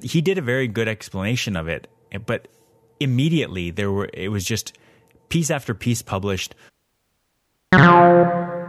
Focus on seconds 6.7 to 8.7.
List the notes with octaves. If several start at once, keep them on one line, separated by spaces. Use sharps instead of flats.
F#3
C#3
F3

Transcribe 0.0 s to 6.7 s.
he did a very good explanation of it but immediately there were it was just piece after piece published.